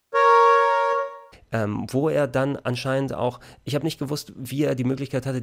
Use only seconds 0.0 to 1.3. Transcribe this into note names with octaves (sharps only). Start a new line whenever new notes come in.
A#4 C#5